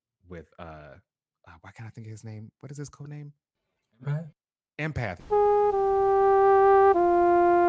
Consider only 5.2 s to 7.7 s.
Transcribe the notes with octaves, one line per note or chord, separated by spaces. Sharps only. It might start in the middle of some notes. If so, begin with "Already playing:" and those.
G#4
G4
F4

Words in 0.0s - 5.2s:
with uh, uh, why can't I think of his name? What is his code name? Empath. Empath.